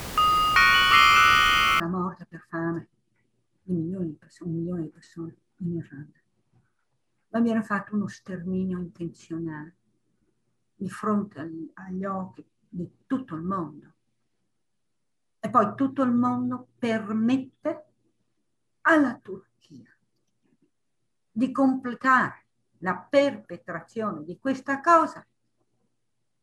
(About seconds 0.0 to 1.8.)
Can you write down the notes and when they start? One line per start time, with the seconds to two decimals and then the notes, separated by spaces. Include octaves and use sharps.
0.18 D#6
0.56 C#6 F6 F#6 A#6 C#7 D7
0.74 F#7
0.91 D6 E6 A#6 C7 D#7 G7
1.16 E6 F#6 E7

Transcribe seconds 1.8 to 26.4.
la morte per fame di milioni di persone, un milione di persone in Irlanda. Ma viene fatto uno sterminio intenzionale di fronte agli, agli occhi di tutto il mondo. E poi tutto il mondo permette alla Turchia di completare la perpetrazione di questa cosa